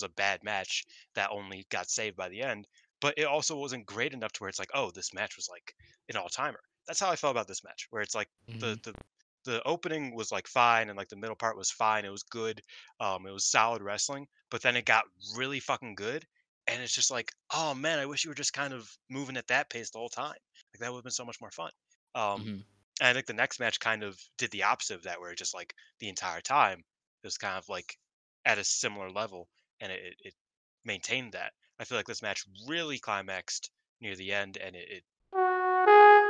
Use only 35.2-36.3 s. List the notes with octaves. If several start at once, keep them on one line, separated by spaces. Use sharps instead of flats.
F#4
G#4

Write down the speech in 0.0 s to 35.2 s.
is a bad match that only got saved by the end. But it also wasn't great enough to where it's like, oh, this match was like an all timer. That's how I felt about this match, where it's like hmm the the the opening was like fine and like the middle part was fine. It was good. Um, it was solid wrestling, but then it got really fucking good. And it's just like, oh man, I wish you were just kind of moving at that pace the whole time. Like that would have been so much more fun. Um, hmm and I think the next match kind of did the opposite of that, where it just like the entire time it was kind of like at a similar level, and it, it maintained that. I feel like this match really climaxed near the end, and it, it